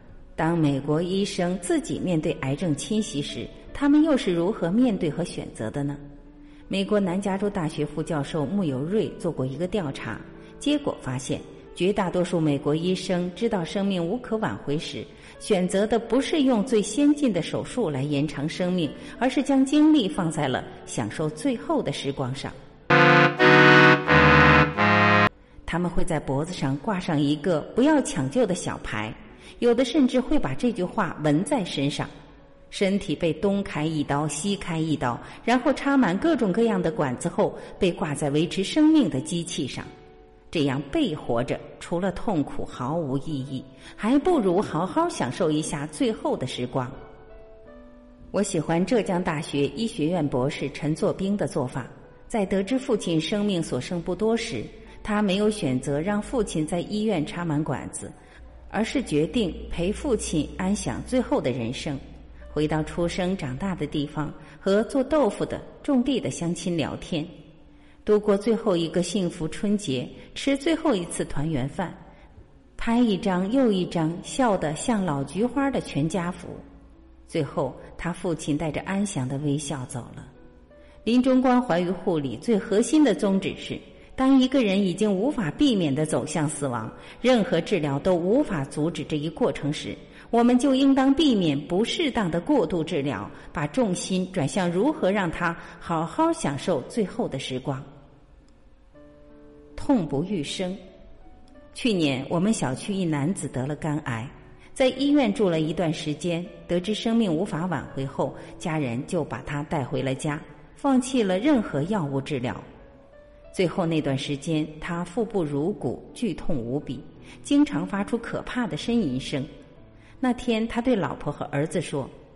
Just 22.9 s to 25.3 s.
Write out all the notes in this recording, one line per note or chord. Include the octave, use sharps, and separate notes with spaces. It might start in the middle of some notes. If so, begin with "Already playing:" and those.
Already playing: D3 F3 B3
D3 F#3 B3 D#4 F#4
D#2 D3 G#3 B3
G#2 F3 G#3